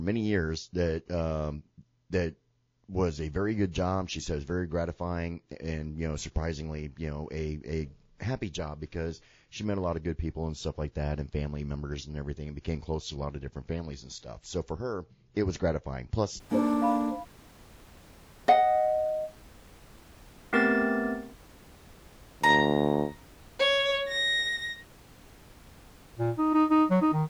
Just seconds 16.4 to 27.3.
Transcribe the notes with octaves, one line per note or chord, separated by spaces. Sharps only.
A#3 D4 D#4 A4 C5
F5 A5 B5
D#5 F#5
A3 B3 C4 G4 A#4 A6
D2 A#5
C#5
A#6
A#2
D#4
D#4
D#4
F#3
D#4
D#3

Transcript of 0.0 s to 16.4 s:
many years that um, that was a very good job. She says very gratifying and you know surprisingly you know a a happy job because she met a lot of good people and stuff like that and family members and everything and became close to a lot of different families and stuff. So for her it was gratifying. Plus